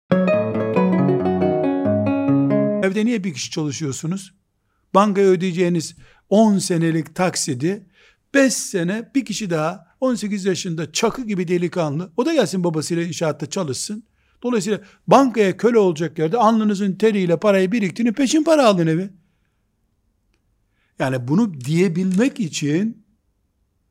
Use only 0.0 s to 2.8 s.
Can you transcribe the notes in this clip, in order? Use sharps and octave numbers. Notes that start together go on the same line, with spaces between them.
F#3 C#5
D#5
A2
A2
C#5
F#3 B4
E4
C#3
F#4
F#2
F#4
D#3 F#4
C#4
G#2
C#4
C#3
G#3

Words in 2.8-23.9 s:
evde niye bir kişi çalışıyorsunuz? Bankaya ödeyeceğiniz 10 senelik taksidi 5 sene bir kişi daha 18 yaşında çakı gibi delikanlı o da gelsin babasıyla inşaatta çalışsın. Dolayısıyla bankaya köle olacak yerde alnınızın teriyle parayı biriktirin peşin para alın evi. Yani bunu diyebilmek için